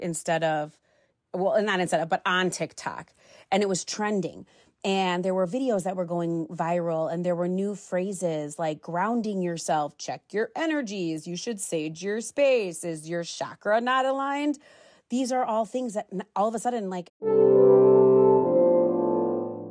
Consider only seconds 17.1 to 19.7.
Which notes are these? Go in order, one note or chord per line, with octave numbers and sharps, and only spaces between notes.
C3 G3 D4 A4
B4
A4
A4
A2 F3 B3 D4 C5
A4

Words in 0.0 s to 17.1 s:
instead of, well, not instead of, but on TikTok. And it was trending and there were videos that were going viral and there were new phrases like grounding yourself check your energies you should sage your space is your chakra not aligned? These are all things that all of a sudden like